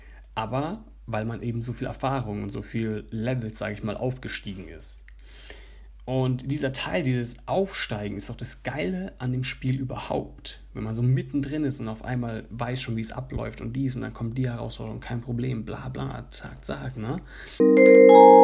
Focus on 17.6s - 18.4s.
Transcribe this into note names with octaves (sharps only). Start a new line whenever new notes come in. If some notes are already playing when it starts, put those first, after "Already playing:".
Already playing: G3 C4 D#4 A#4
C5
A#4
C5
G#5
A#5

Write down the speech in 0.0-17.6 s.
Aber weil man eben so viel Erfahrung und so viel Levels, sage ich mal, aufgestiegen ist. Und dieser Teil, dieses Aufsteigen, ist doch das Geile an dem Spiel überhaupt. Wenn man so mittendrin ist und auf einmal weiß schon, wie es abläuft und dies und dann kommt die Herausforderung, kein Problem, bla bla, zack, zack, ne?